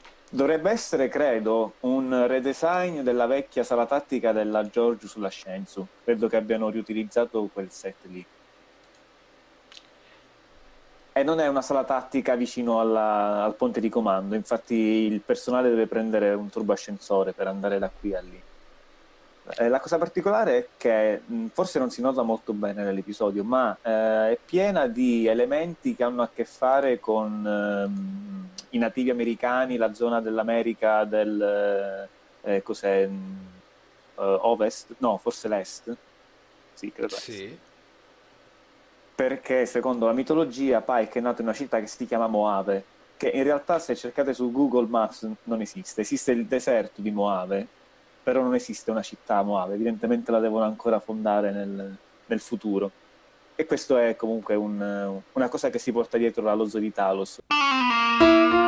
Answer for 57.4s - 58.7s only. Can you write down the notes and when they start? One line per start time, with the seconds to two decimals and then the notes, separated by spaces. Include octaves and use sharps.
57.51 D4
57.61 C#4
57.71 C4
57.81 B3
57.90 A#3
58.20 E4
58.51 F4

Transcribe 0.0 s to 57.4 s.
Dovrebbe essere, credo, un redesign della vecchia sala tattica della George sull'ascenso. Credo che abbiano riutilizzato quel set lì. E non è una sala tattica vicino alla, al ponte di comando, infatti il personale deve prendere un turboascensore per andare da qui a lì. Eh, la cosa particolare è che mh, forse non si nota molto bene nell'episodio, ma eh, è piena di elementi che hanno a che fare con ehm, i nativi americani, la zona dell'America del eh, cos'è, mh, ovest, no, forse l'est. Sì, credo. Sì perché secondo la mitologia Pike è nato in una città che si chiama Moave, che in realtà se cercate su Google Maps non esiste, esiste il deserto di Moave, però non esiste una città Moave, evidentemente la devono ancora fondare nel, nel futuro. E questo è comunque un, una cosa che si porta dietro la Lozzo di Talos,